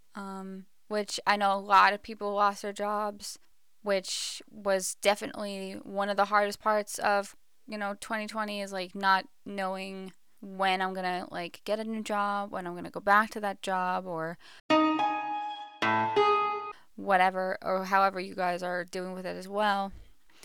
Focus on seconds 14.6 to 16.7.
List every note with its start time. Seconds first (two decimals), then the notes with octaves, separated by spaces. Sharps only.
14.70 D#4
14.99 G#5
15.82 A2
16.16 G#4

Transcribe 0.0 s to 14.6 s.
Um, which I know a lot of people lost their jobs, which was definitely one of the hardest parts of, you know, 2020 is like not knowing when I'm going to like get a new job, when I'm going to go back to that job or